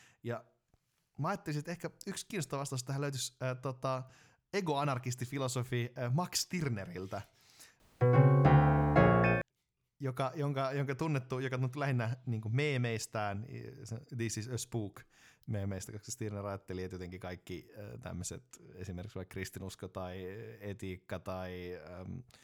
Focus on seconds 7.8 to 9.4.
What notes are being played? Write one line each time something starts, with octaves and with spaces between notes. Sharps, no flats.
B2
C#3 C4 F#4
D2 E5 F5 G5
A#1 G#4 C#5 E5 F5
G6 A6 C#7 D#7 E7